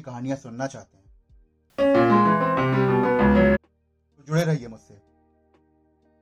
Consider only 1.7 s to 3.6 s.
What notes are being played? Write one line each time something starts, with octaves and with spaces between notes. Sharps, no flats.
C#4
A#2
G#3
E3
C4
C3
G3
B2
B3
C#2
F#3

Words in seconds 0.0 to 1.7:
कहानियाँ सुनना चाहते हैं